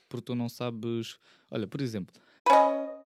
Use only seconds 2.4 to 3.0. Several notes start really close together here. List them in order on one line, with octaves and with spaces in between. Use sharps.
B4 C#4 D#5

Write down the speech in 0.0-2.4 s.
Porque tu não sabes. Olha, por exemplo,